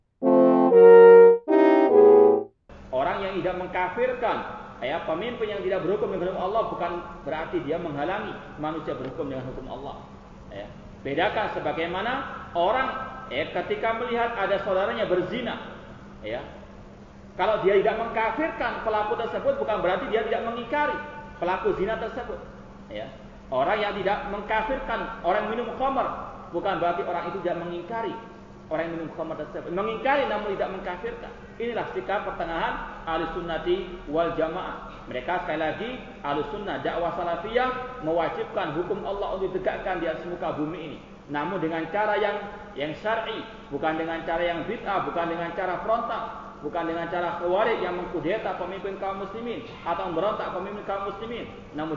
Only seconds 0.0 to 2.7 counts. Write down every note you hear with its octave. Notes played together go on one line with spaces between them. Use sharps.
F3 A3 C4
F#3 A#4
C#4 D#4 E4 G4
A2 B3 G4 G#4